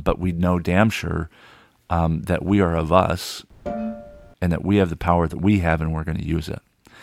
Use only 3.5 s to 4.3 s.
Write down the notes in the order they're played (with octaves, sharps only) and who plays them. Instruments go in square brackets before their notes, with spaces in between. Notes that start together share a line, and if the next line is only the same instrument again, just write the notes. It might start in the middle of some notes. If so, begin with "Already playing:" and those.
[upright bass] A3 [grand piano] D5 F5